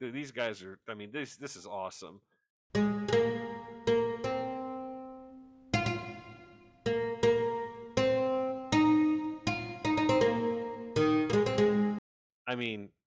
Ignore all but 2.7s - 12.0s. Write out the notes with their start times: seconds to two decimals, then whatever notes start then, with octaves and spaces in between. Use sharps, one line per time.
2.75 G#3
3.08 G#3
3.13 A#3
3.87 A#3
4.24 C4
5.74 F4
5.86 F4
6.86 A#3
7.23 A#3
7.97 C4
8.72 D#4
9.47 F4
9.85 D#4
9.97 D#4
10.09 C4
10.21 A#3
10.96 D#3
11.30 A#3
11.33 G#3
11.46 C4
11.58 G#3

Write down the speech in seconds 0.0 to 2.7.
These guys are, I mean, this this is awesome.